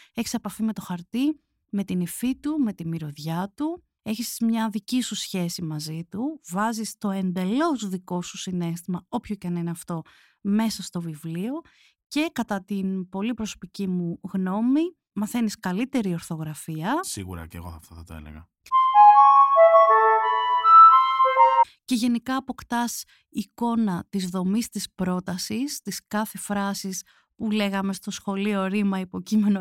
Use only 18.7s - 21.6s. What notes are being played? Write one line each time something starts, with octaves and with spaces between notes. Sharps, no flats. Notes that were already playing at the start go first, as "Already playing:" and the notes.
C6
G#5
C#6
E5
C#6
A4
B5
E6
C6
C5
A#5